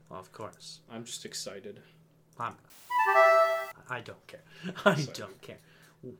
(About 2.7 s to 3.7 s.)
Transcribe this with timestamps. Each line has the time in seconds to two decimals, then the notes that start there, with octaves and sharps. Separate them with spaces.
2.90 B5
2.98 A5
3.07 G4
3.15 E5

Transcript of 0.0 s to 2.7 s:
Of course. I'm just excited. I'm.